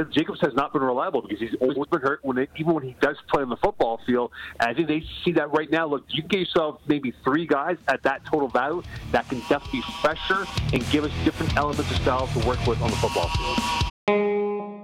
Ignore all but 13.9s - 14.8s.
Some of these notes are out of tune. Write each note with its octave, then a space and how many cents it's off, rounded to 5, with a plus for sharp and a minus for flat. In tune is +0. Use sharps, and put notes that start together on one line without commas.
G#3 -20